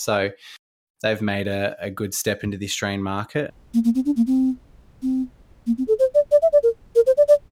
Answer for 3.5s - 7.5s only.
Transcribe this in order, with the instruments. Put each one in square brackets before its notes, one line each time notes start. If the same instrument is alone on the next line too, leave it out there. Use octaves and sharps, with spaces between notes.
[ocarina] A#3
A#3
C4
D4
A#3
C4
C4
A#3
C4
A4
C5
D5
D5
E5
D5
A#4
A#4
C5
D5
D5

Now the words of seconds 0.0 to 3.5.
so they've made a, a good step into the Australian market.